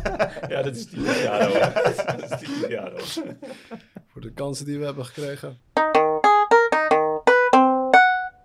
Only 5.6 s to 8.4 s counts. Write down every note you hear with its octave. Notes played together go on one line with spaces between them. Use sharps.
D#4
D#3
G#4
A#4
D#4
D#3
B4
C4
F#5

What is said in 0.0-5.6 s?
Ja, dat is tien jaar hoor. Dat is jaar hoor. voor de kansen die we hebben gekregen.